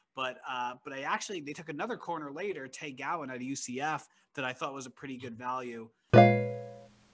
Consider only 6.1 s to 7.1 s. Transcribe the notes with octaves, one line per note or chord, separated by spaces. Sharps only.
A#2 G#3 B4 C#5 F5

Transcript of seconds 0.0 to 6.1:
but uh, but I actually they took another corner later, Tay Gowan at UCF, that I thought was a pretty good value.